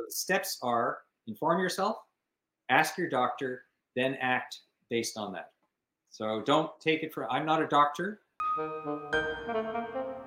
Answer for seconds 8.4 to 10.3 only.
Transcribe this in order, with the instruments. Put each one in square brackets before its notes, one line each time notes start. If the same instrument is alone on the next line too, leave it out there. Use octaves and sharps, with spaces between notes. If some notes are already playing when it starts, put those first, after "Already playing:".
Already playing: [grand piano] D#6
[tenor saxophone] D#3
D3
[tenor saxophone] D#3 [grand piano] G6
[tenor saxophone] A#3
A3
A#3
C4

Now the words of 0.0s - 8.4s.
The steps are inform yourself, ask your doctor, then act based on that. So don't take it for, I'm not a doctor.